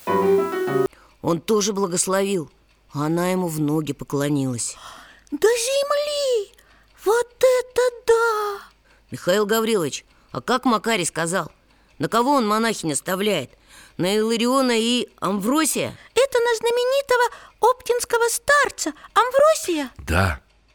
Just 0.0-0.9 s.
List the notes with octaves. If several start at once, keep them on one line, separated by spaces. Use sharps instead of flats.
G2 F#3 B4
G4
E4
F#4
C#3 G3 F#4